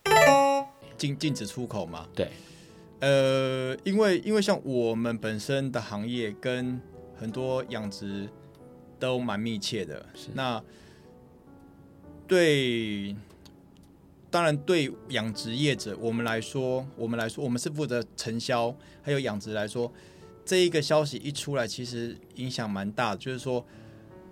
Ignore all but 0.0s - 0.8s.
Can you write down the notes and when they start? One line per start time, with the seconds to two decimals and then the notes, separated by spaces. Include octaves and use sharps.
0.06 G4
0.11 A4
0.16 E5
0.21 D5
0.26 C#4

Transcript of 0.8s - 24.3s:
禁禁止出口吗？对。呃，因为因为像我们本身的行业跟很多养殖都蛮密切的，是那对，当然对养殖业者我们来说，我们来说，我们是负责承销，还有养殖来说，这一个消息一出来，其实影响蛮大的，就是说